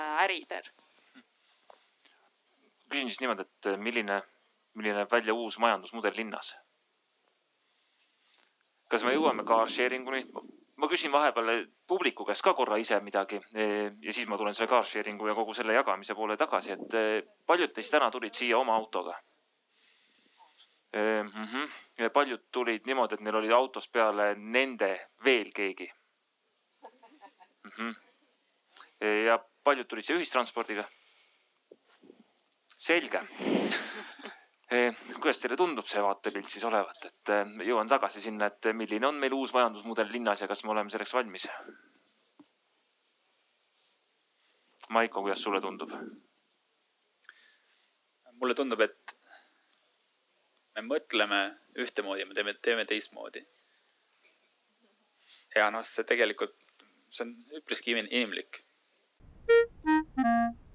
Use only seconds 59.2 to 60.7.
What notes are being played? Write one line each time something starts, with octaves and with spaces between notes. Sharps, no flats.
A#4
D#4
C4
A#3